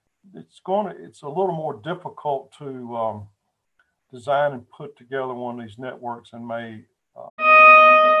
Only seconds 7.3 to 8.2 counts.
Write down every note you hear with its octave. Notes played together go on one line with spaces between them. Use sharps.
D#5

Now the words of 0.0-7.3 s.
it's going to it's a little more difficult to um, design and put together one of these networks and may